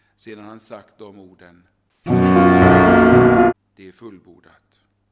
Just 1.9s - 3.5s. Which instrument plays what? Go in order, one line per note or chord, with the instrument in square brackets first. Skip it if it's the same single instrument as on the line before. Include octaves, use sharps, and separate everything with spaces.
[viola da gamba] F#2 [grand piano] B2
[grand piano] F4
B1
A#3
B2
F4